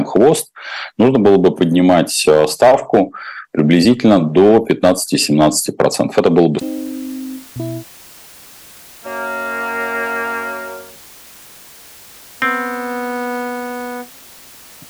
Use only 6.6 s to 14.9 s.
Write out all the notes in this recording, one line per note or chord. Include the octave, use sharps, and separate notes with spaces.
C4 D#4
B2 E4
F#2 A#3
B3 C4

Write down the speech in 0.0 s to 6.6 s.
хвост, нужно было бы поднимать э, ставку приблизительно до 15-17%. Это было бы